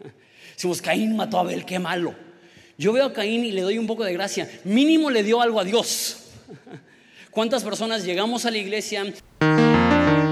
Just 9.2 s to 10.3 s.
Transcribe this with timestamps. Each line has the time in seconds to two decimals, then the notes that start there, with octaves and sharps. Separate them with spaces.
9.41 D#3
9.58 A#3
9.74 F2
9.91 D4
10.07 D#3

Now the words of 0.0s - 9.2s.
Decimos, Caín mató a Abel, qué malo. Yo veo a Caín y le doy un poco de gracia. Mínimo le dio algo a Dios. ¿Cuántas personas llegamos a la iglesia,